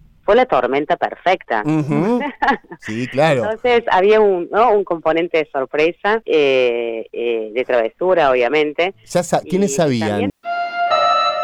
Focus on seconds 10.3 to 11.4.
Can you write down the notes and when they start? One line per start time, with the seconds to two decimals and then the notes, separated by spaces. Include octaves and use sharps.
10.46 F5
10.91 D5 D#5 F5 E6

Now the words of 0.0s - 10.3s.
fue la tormenta perfecta. Sí, claro. Entonces había un, ¿no? un componente de sorpresa, eh, eh, de travesura, obviamente. Ya sa- ¿Quiénes y También sabían?